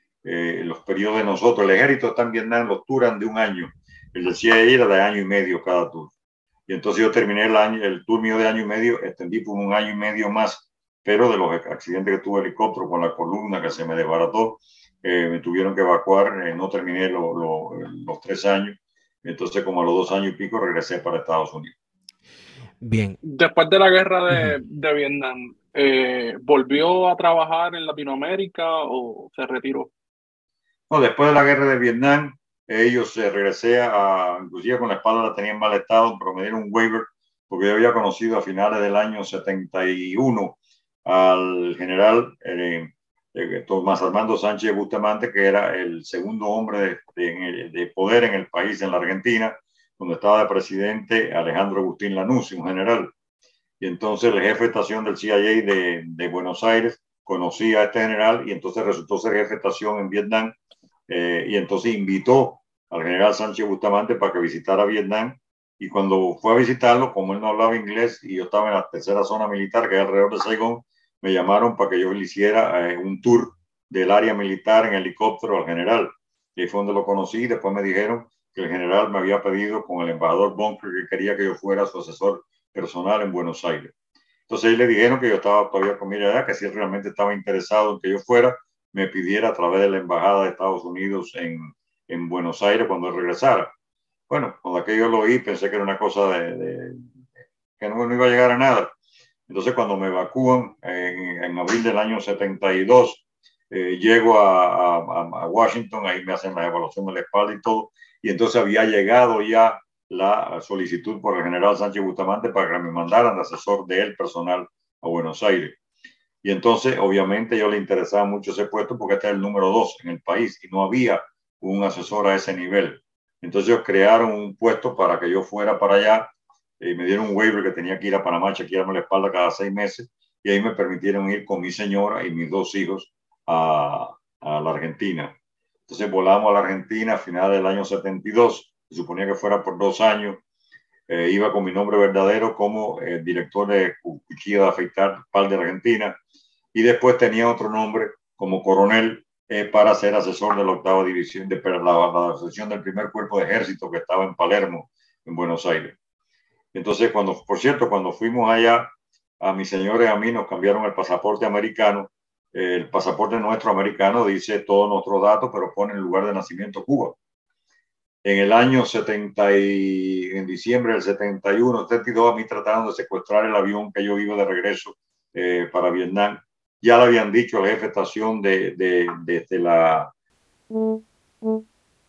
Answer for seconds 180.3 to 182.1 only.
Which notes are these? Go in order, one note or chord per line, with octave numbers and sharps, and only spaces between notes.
A3
A3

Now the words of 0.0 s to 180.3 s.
eh, los periodos de nosotros. El ejército está en Vietnam, los duran de un año. El de CIA era de año y medio cada tour. Y entonces yo terminé el, año, el tour mío de año y medio, extendí por un año y medio más, pero de los accidentes que tuve helicóptero con la columna que se me desbarató, eh, me tuvieron que evacuar, eh, no terminé los tres años, entonces como a los dos años y pico regresé para Estados Unidos. Bien. Después de la guerra de, de Vietnam, ¿volvió a trabajar en Latinoamérica o se retiró? después de la guerra de Vietnam, ellos se regresé a, inclusive con la espalda la tenían mal estado, pero me dieron un waiver porque yo había conocido a finales del año 71 al general eh, eh, Tomás Armando Sánchez Bustamante, que era el segundo hombre de, de, poder en el país, en la Argentina, donde estaba de presidente Alejandro Agustín Lanús, un general. y entonces el jefe de estación del CIA de, de Buenos Aires conocía a este general y entonces resultó ser jefe de estación en Vietnam eh, y entonces invitó al general Sánchez Bustamante para que visitara Vietnam y cuando fue a visitarlo, como él no hablaba inglés y yo estaba en la tercera zona militar, que es alrededor de Saigón, me llamaron para que yo le hiciera eh, un tour del área militar en helicóptero al general. Y fue donde lo conocí. Después me dijeron que el general me había pedido con el embajador Bunker que quería que yo fuera su asesor personal en Buenos Aires. Entonces ahí le dijeron que yo estaba todavía con mi edad, que si él realmente estaba interesado en que yo fuera, me pidiera a través de la embajada de Estados Unidos en, en Buenos Aires cuando regresara. Bueno, cuando aquello lo oí, pensé que era una cosa de, que no, iba a llegar a nada. Entonces, cuando me evacúan en, abril del año 72, eh, llego a, Washington, ahí me hacen la evaluación de la espalda y todo, y entonces había llegado ya la solicitud por el general Sánchez Bustamante para que me mandaran asesor de él personal a Buenos Aires. Y entonces, obviamente, yo le interesaba mucho ese puesto porque este es el número dos en el país y no había un asesor a ese nivel. Entonces ellos crearon un puesto para que yo fuera para allá y me dieron un waiver que tenía que ir a Panamá, chequearme la espalda cada seis meses y ahí me permitieron ir con mi señora y mis dos hijos a, a la Argentina. Entonces volamos a la Argentina a finales del año 72, se suponía que fuera por dos años. Eh, iba con mi nombre verdadero como eh, director de cuchilla de afeitar PAL de Argentina y después tenía otro nombre como coronel eh, para ser asesor de la octava división, de la, la del primer cuerpo de ejército que estaba en Palermo, en Buenos Aires. Entonces, cuando, por cierto, cuando fuimos allá, a mis señores y a mí nos cambiaron el pasaporte americano. el pasaporte nuestro americano dice todos nuestros datos, pero pone el lugar de nacimiento Cuba. En el año 70 y en diciembre del 71, 72, a mí trataron de secuestrar el avión que yo iba de regreso eh, para Vietnam ya le habían dicho al jefe de estación de, de, desde la,